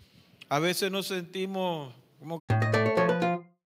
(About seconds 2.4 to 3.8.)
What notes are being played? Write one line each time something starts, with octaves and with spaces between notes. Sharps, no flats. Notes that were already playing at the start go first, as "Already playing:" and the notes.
A2
D#5
A3 D5
C#5
F3 C#5
B4
F4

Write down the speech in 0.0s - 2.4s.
A veces nos sentimos como